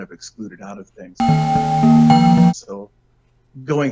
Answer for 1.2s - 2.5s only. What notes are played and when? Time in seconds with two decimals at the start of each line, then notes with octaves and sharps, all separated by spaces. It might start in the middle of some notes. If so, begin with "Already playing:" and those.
Already playing: A#3 G5
1.29 D#3
1.55 D#3
1.83 A#3
2.10 F3 G5
2.37 F3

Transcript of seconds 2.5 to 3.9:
So going